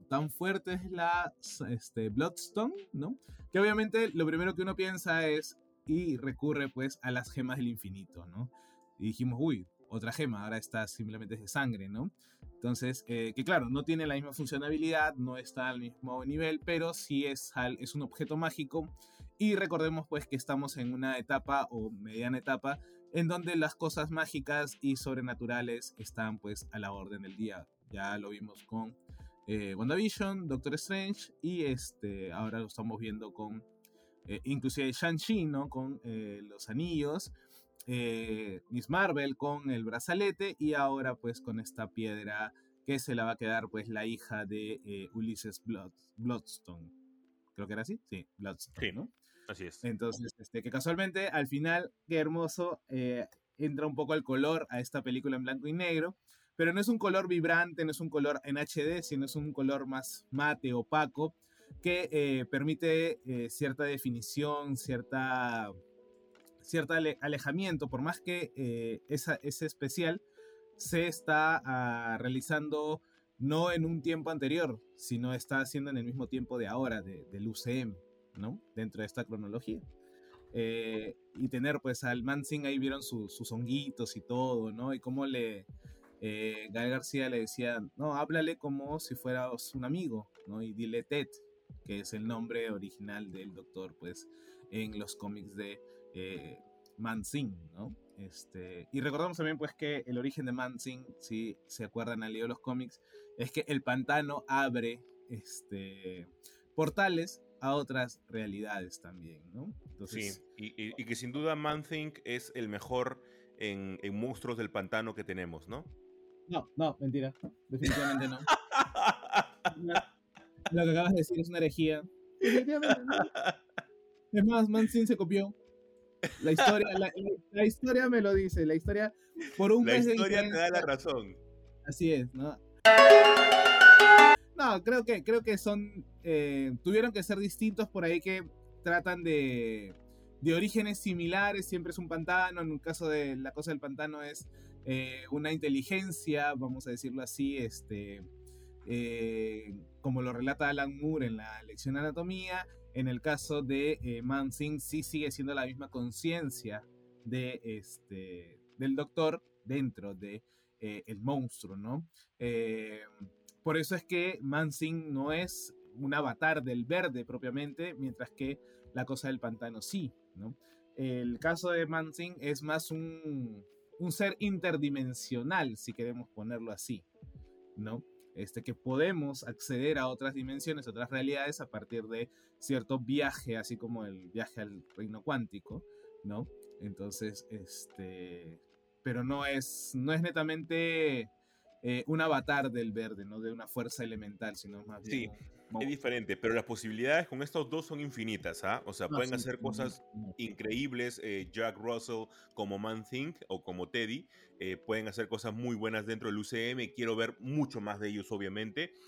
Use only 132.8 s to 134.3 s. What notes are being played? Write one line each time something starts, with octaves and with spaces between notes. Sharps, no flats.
A3
C#5
G#4
F6
F5
F#5
F5
F#5
G#4
D4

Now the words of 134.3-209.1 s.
No, creo que, creo que son. Eh, tuvieron que ser distintos por ahí que tratan de de orígenes similares, siempre es un pantano, en un caso de la cosa del pantano es eh, una inteligencia, vamos a decirlo así, este, eh, como lo relata Alan Moore en la lección de anatomía, en el caso de eh, Mansing sí sigue siendo la misma conciencia de este, del doctor dentro de el monstruo, ¿no? por eso es que Mansing no es un avatar del verde propiamente, mientras que la cosa del pantano sí, ¿no? El caso de Mansing es más un, ser interdimensional, si queremos ponerlo así, ¿no? Este, que podemos acceder a otras dimensiones, otras realidades a partir de cierto viaje, así como el viaje al reino cuántico, ¿no? Entonces, este, pero no es, no es netamente eh, un avatar del verde, no de una fuerza elemental, sino más bien. Sí, es diferente, pero las posibilidades con estos dos son infinitas, ¿ah? O sea, pueden hacer cosas increíbles. Eh, Jack Russell como Man Think o como Teddy eh, pueden hacer cosas muy buenas dentro del UCM. Quiero ver mucho más de ellos, obviamente.